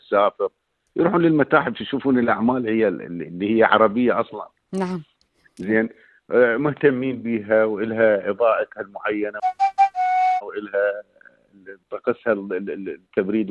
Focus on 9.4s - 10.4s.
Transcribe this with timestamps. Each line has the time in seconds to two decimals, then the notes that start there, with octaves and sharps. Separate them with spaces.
9.42 F#5
9.60 G5
9.78 G5
9.96 F#5